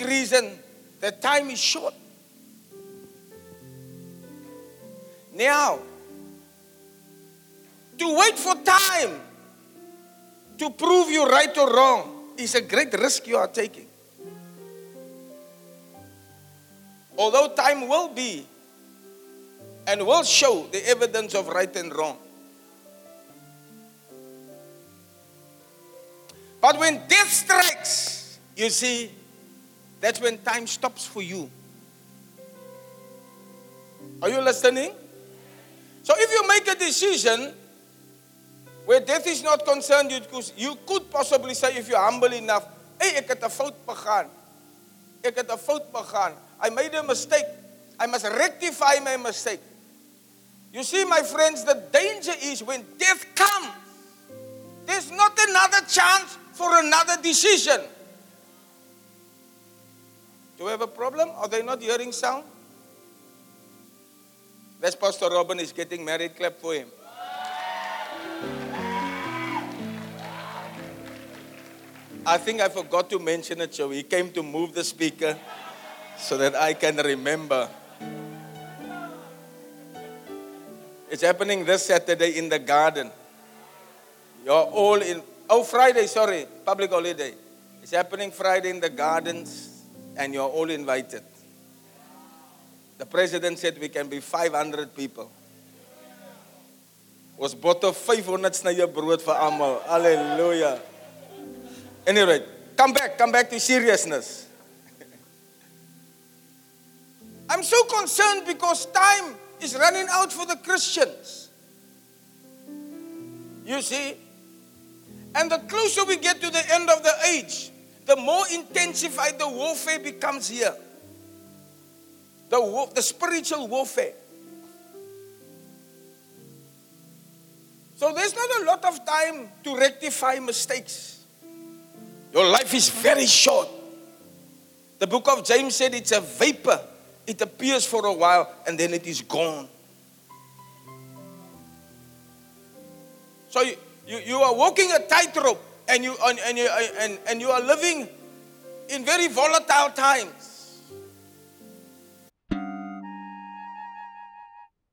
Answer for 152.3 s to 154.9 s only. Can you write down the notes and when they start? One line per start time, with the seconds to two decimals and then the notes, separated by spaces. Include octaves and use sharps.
152.51 G3 C#4 D4 F5 F#5 D#6
153.02 G#5 A#5